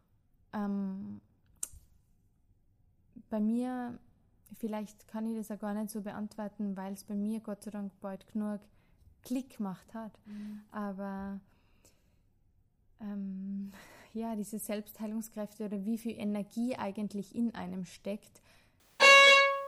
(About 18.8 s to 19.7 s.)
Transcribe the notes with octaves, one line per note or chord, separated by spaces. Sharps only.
C#5